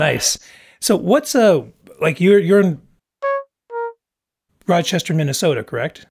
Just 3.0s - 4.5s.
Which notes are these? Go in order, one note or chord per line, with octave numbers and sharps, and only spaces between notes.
C#5
A#4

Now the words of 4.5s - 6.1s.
Rochester, Minnesota, correct?